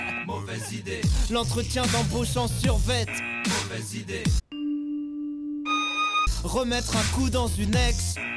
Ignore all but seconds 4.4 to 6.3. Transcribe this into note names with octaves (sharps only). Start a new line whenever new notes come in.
D4
D#6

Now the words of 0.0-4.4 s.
Mauvaise idée. L'entretien d'embauche en survette, Mauvaise idée.